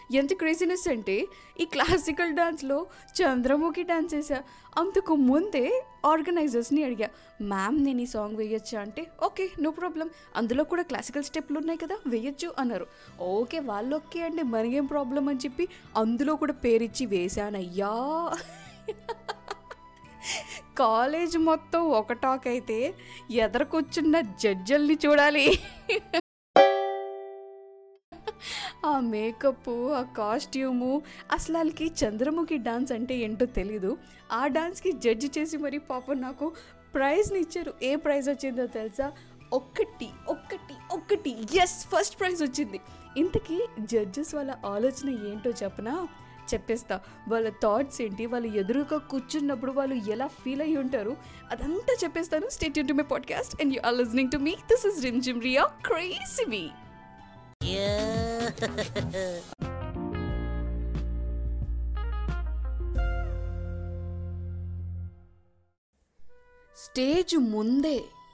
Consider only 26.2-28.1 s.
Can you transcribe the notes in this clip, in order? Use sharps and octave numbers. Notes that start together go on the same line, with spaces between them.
G4 C#5 E5 G5